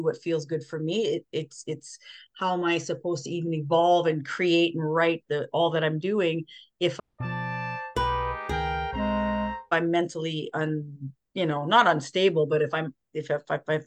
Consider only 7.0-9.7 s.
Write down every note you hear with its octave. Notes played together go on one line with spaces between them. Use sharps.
B2 F3 C5 D5 A5
B1 G#3 D#4 G4 B4
C#2 D#3 G#4 A#4 G5
B1 G#3 A3 C4 C5 A#5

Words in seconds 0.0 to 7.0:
what feels good for me it, it's it's how am i supposed to even evolve and create and write the all that i'm doing if